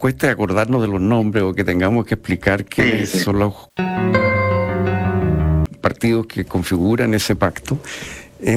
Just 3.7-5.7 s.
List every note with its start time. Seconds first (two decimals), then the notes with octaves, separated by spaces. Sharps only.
3.79 F#3
3.97 A2
4.15 G2 C5
4.34 G2
4.51 F#3
4.69 G2
4.87 F#3
5.05 G2
5.22 D#2
5.40 D#2